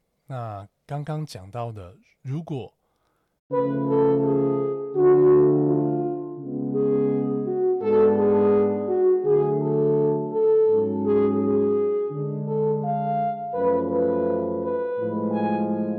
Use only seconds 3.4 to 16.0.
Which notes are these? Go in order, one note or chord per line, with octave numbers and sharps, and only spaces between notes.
C#3 F3 A3 B4
A4
G#4
D3 F3 A3 D4 F#4
F4
C#3 G#3 B3
G#4
F#4
G#2 G#3 B3 D4 A4
G#4
F#4
D3 F#3 A3 G#4
A4
A4
G#2 F#3 C#4
G#4
G#4
D3 G#3 D4
A4
F5
F#2 F3 A3 C#4 B4
B4
B4
A2 F3 G#3
G#5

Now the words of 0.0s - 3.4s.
那刚刚讲到的，如果